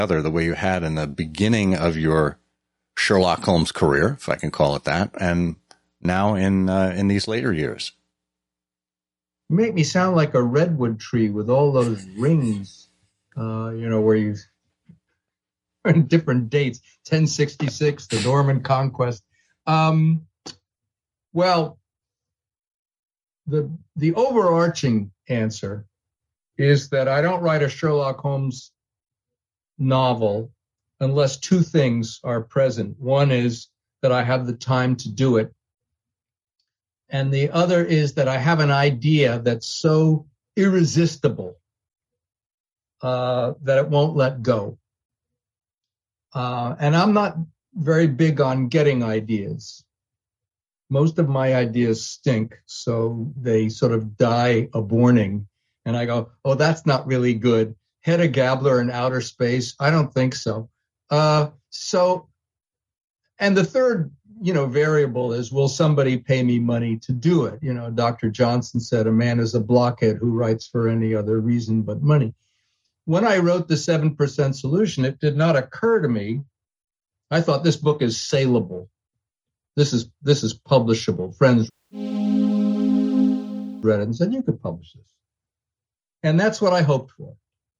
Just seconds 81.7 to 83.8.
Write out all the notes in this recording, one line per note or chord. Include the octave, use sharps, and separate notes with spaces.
G#3 C4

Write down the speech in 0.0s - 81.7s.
other, the way you had in the beginning of your Sherlock Holmes career, if I can call it that, and now in uh, in these later years. You make me sound like a redwood tree with all those rings, uh, you know, where you different dates, 1066, the Norman Conquest. Um, well, the the overarching answer is that I don't write a Sherlock Holmes novel unless two things are present. One is that I have the time to do it. And the other is that I have an idea that's so irresistible uh, that it won't let go. Uh, and I'm not very big on getting ideas. Most of my ideas stink, so they sort of die a. And I go, oh, that's not really good. Hedda Gabler in outer space? I don't think so. Uh, so, and the third, you know, variable is will somebody pay me money to do it? You know, Dr. Johnson said a man is a blockhead who writes for any other reason but money. When I wrote the 7% solution, it did not occur to me. I thought this book is saleable. This is this is publishable. Friends